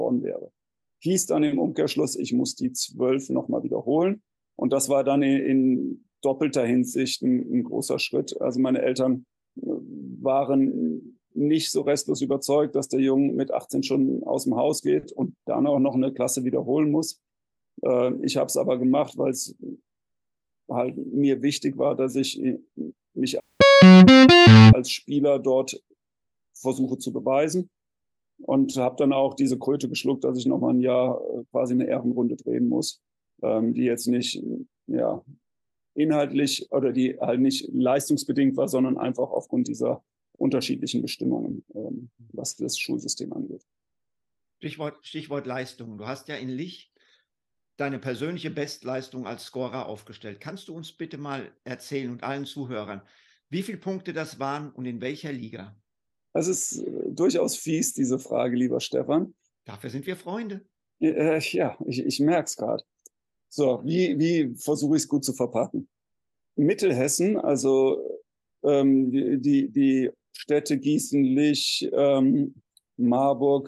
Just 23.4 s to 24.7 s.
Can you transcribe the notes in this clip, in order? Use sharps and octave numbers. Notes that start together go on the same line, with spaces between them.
C#5
F#3
C4
F4
A2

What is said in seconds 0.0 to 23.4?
worden wäre. Hieß dann im Umkehrschluss, ich muss die zwölf nochmal wiederholen. Und das war dann in, in doppelter Hinsicht ein, ein, großer Schritt. Also meine Eltern äh, waren nicht so restlos überzeugt, dass der Junge mit 18 Stunden aus dem Haus geht und dann auch noch eine Klasse wiederholen muss. Äh, ich habe es aber gemacht, weil es halt mir wichtig war, dass ich mich